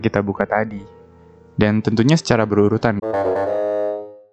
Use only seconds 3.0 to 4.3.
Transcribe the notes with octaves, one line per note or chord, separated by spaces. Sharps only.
A2
G2
F#2
G2
G#2